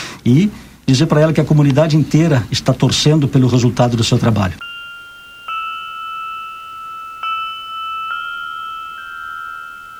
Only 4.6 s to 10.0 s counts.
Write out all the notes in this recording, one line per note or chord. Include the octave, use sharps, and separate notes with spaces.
F6 F7
E6 E7
E6 E7
F6
G6